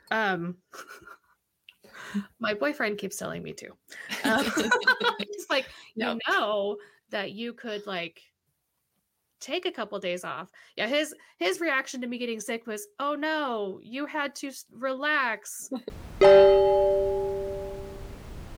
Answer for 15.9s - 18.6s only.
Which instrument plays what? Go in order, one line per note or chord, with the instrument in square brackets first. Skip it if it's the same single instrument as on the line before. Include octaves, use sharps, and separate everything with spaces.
[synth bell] G4 D5 G#5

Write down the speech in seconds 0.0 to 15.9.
um my boyfriend keeps telling me to. Um, it's like you know that you could like take a couple days off. Yeah, his his reaction to me getting sick was, "Oh no, you had to relax